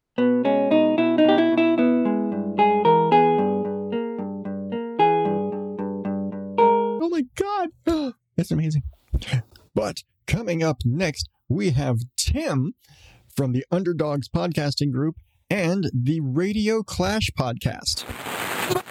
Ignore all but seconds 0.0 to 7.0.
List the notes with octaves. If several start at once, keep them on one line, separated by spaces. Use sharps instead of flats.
B2 B3
G#3 C#4
B2 D#4
B2 E4
D#4
B2 G4
E4
B2
E4
B3 E4
G#3
G2
G#3 G#4
E3 A#4
B3 G#4
G2
G2
A#3
G2
G2
A#3
E3 G#4
G2
G2
G2
G2
G2
G#3 A#4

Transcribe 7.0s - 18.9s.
Oh my God. It's amazing. But coming up next, we have Tim from the Underdogs Podcasting Group and the Radio Clash Podcast.